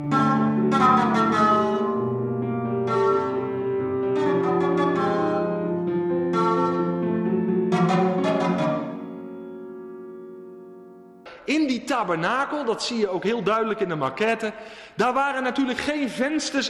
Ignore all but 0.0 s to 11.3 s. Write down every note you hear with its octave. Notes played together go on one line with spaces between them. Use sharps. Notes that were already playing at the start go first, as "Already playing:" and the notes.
Already playing: D3
A3 C4
A3
F#3
C4
A3 B3
A#3
E4
A3
A3
G#3
G3
A#3
B2
A#3
A#3
G3
G3 A3
C3
G3
G3
C3
G3
D4
F3 C#4
B3
F3
C#4
D#4
C#4
G#3 C4
D#4
F3
F3
F3
C4
F3 A3
C4
F3
A3
F#3
F#3
E3 F#3
F3
F#3
C#4
G3
F3 A#3
D3